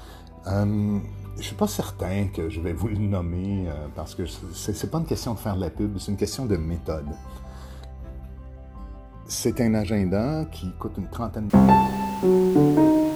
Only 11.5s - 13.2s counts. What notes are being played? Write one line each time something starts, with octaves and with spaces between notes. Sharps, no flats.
C2
A5
F#3
D3
D#4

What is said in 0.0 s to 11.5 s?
Euh, je suis pas certain que je vais vous le nommer euh, parce que c'est pas une question de faire de la pub, c'est une question de méthode. C'est un agenda qui coûte une trentaine